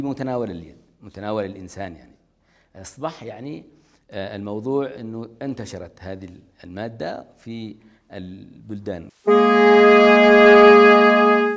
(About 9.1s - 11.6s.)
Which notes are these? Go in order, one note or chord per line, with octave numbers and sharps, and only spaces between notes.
G#3 A#3 G#4